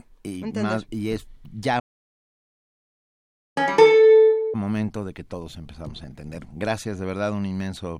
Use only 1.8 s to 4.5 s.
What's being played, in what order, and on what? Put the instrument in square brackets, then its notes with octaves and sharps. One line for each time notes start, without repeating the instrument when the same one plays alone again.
[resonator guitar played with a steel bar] C#4
G3
A4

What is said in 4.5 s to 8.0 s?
momento de que todos empezamos a entender. Gracias, de verdad, un inmenso